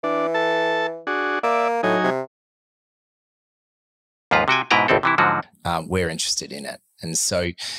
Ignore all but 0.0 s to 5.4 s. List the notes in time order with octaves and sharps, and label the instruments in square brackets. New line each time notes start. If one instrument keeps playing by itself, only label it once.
[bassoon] E3 [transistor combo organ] D4
[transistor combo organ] A4 A5
D4 F#4 G#4
[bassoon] A#3 [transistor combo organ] D5 E5
[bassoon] A2 [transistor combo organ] F#3 D#4 G#5
[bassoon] C3
[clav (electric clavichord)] D#2 G#2 F3 F4 B4 A#5
C3 F#4 G5 G#5
G#2 B2 E4 B4 G5 A#5
G#1 C#2 A2 C4 A4
C3 E3 E4
G#2 D3 F3 F#3 F#4